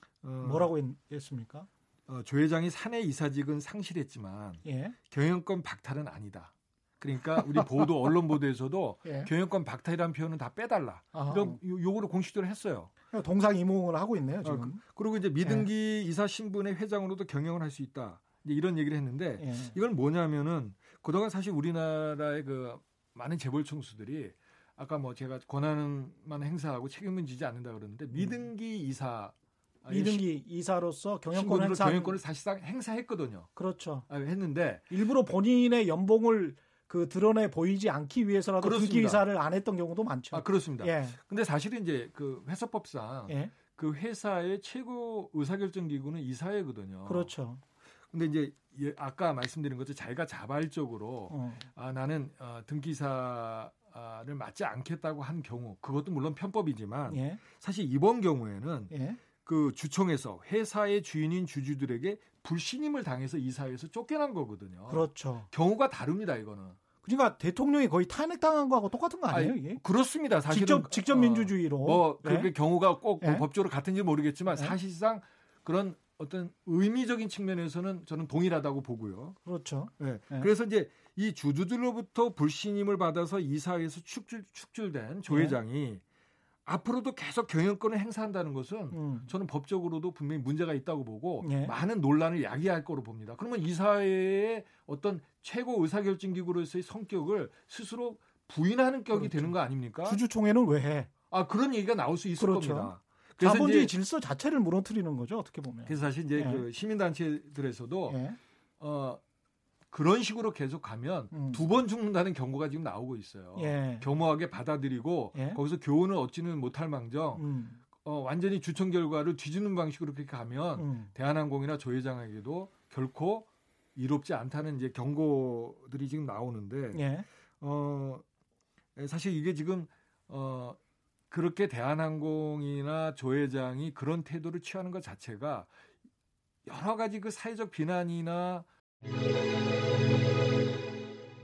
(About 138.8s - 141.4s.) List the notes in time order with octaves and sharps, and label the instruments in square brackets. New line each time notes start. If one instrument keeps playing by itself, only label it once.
[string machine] A2 C3 G#4 B4 D#6